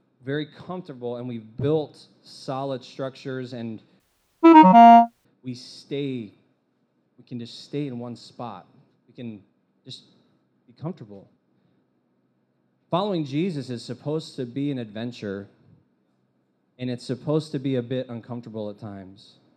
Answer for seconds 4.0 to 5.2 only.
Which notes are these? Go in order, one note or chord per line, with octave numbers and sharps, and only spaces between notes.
E4
D#4
F#3
A#3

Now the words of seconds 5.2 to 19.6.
we stay, we can just stay in one spot. We can just be comfortable. Following Jesus is supposed to be an adventure and it's supposed to be a bit uncomfortable at times